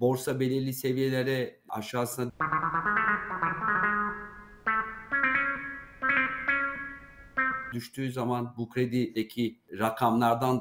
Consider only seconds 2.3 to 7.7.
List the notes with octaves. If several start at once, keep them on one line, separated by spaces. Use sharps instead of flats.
D#3
D#3
E3
E3
G#3
A3
G#3
F#3
E3
F#3
A3
G#3
F#3
G#3
A3
C#4
C4
C#4
C4
C#4
C4
C#4
C4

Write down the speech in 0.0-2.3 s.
borsa belirli seviyelere aşağısına